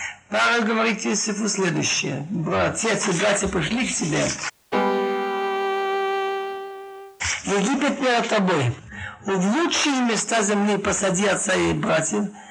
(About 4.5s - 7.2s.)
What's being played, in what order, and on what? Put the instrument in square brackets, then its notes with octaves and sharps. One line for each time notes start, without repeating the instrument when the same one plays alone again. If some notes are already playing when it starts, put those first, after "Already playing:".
[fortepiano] G3 G#3 B3 [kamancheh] G4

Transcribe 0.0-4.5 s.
Пара говорит Иосифу следующее. Отец и братья пришли к тебе.